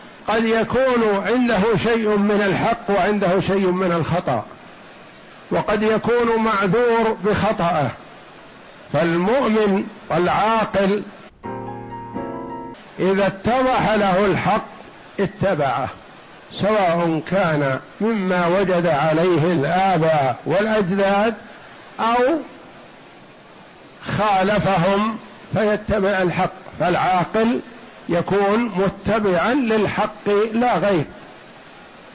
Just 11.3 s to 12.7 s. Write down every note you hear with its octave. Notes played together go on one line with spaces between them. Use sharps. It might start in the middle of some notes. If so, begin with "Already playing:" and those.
A#2 G3 C4 A#5
G#5
A#5
C3 F3 A#3 C#4 E4 A#5
B5
A#5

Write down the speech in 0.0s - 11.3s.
قد يكون عنده شيء من الحق وعنده شيء من الخطأ وقد يكون معذور بخطأه فالمؤمن والعاقل